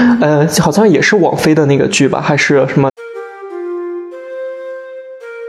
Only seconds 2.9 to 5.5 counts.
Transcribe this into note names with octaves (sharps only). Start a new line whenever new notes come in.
A#4
G4
F4
C5
A#4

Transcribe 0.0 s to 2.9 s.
呃，好像也是网飞的那个剧吧，还是什么？